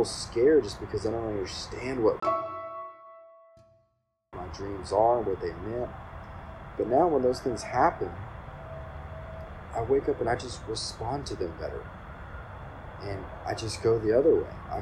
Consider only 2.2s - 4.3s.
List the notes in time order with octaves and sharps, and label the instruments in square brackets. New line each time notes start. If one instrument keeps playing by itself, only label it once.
[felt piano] E5 C#6 E6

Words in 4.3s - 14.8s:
my dreams are and what they meant. But now, when those things happen, I wake up and I just respond to them better. And I just go the other way. I